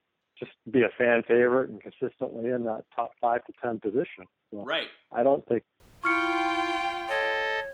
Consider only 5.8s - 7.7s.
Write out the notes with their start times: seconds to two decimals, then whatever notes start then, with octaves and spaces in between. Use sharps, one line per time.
6.04 E4 F4 G5 C#6 F6 C#7
7.09 A4 C#5 D#5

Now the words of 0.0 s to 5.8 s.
just be a fan favorite and consistently in that top five to ten position. So Right. I don't think,